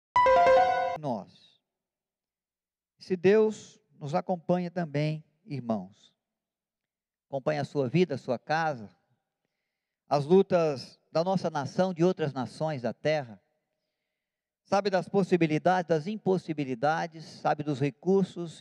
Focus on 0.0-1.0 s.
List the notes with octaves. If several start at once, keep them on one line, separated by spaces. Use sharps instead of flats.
B5
C5
F5
C5
F#5